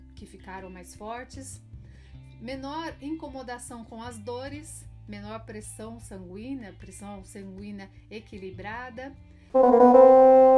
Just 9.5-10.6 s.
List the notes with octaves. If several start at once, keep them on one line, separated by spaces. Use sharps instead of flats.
C4
B3
A#3
B3
C4